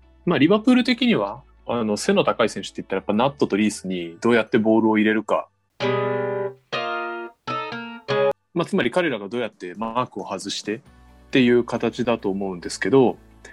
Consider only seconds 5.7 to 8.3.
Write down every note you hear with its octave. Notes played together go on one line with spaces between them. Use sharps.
B2 G3 G#3
A#3 F4 D#5 F5
D#4 A4
A#3
C#3 G#3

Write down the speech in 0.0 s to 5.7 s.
まあリバプール的には、あの、背の高い選手って言ったらやっぱナットとリースにどうやってボールを入れるか、